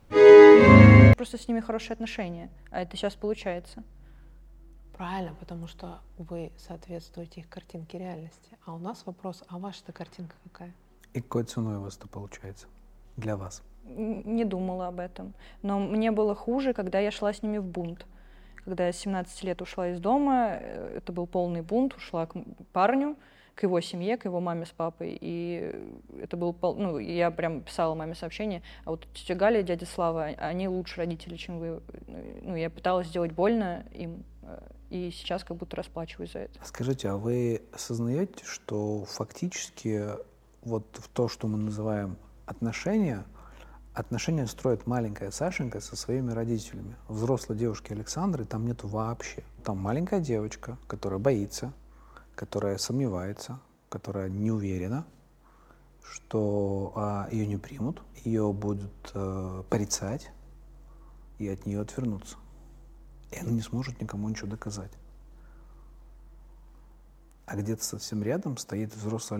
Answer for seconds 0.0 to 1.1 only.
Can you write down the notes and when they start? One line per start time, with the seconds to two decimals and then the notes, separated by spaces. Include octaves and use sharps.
0.13 D#4 G#4 B4
0.59 D#2 G#2 C3 A#3 C5 C#5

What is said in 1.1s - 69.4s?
просто с ними хорошие отношения, а это сейчас получается. Правильно, потому что вы соответствуете их картинке реальности. А у нас вопрос, а ваша-то картинка какая? И какой ценой у вас это получается для вас? Не думала об этом. Но мне было хуже, когда я шла с ними в бунт. Когда я с 17 лет ушла из дома, э, это был полный бунт, ушла к парню, к его семье, к его маме с папой. И это был, ну, я прям писала маме сообщение, а вот тетя Галя и дядя Слава, они лучше родители, чем вы. Ну, я пыталась сделать больно им, э, и сейчас как будто расплачиваюсь за это. Скажите, а вы осознаете, что фактически вот в то, что мы называем отношения, отношения строит маленькая Сашенька со своими родителями. Взрослой девушки Александры там нет вообще. Там маленькая девочка, которая боится, которая сомневается, которая не уверена, что а, ее не примут, ее будут э, порицать и от нее отвернуться. И она не сможет никому ничего доказать. А где-то совсем рядом стоит взрослый